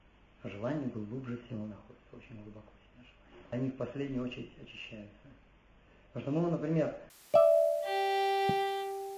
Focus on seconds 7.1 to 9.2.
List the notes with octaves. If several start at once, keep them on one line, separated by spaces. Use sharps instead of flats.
D5 E5
G4